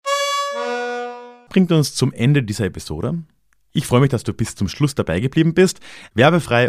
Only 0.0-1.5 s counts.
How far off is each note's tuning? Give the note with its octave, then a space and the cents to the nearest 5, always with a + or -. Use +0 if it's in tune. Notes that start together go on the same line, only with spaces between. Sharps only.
C#5 +40
B3 -30